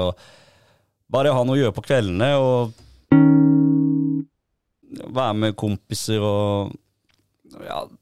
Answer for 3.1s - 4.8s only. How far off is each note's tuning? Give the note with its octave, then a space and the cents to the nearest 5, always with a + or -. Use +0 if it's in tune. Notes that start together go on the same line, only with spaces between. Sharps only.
D#3 +0 C#4 +0